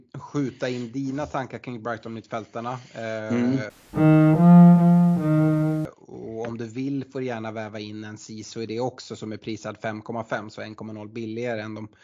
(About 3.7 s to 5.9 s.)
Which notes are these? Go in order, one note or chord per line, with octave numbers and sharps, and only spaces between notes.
D#3
F3
F3
D#3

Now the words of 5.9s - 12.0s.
Och om du vill får du gärna väva in en CISO i det också som är prisad 5,5 så 1,0 billigare än de,